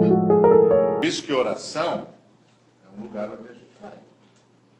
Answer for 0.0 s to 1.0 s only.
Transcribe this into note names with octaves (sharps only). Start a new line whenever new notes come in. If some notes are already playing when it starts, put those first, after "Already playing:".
Already playing: A2 F3 G#3 A4
F#4
G#4
A#4
A4
C#5